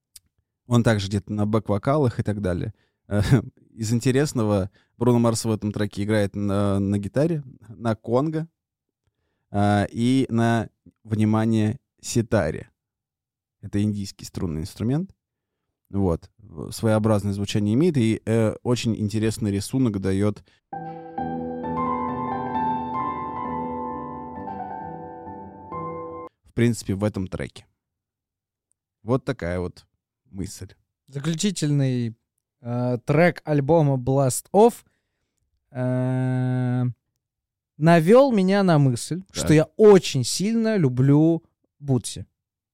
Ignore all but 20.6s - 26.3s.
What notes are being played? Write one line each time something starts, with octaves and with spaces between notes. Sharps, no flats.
E3 G5
E2 G5
E2 A5
C6
B5
C3 A5
A5
G5
G5
E2 A5
C6
D3 B5
B5
E2 A5
D3
G2 A5
G5
F#5
G5
E3
G2 A5
E3 C6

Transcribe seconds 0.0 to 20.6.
он также где-то на бэк-вокалах и так далее. Э, из интересного, Бруно Марс в этом треке играет на, на гитаре, на конго э, и на, внимание, ситаре. Это индийский струнный инструмент. Вот. Своеобразное звучание имеет и э, очень интересный рисунок дает,